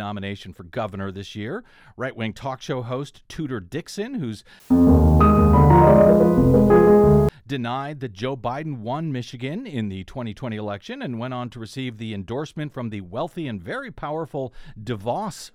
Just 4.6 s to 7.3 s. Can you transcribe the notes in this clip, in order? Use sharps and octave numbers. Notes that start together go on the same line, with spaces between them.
F2
D#2
D#3
G#3 D#6
D#2
D3 B5
F3 A#5
D#5
G#3 D5
D#5
F3
B4
F3 B4
F1
G#3 B4
F3 G#4
G#3
D2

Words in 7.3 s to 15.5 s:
denied that Joe Biden won Michigan in the 2020 election and went on to receive the endorsement from the wealthy and very powerful DeVos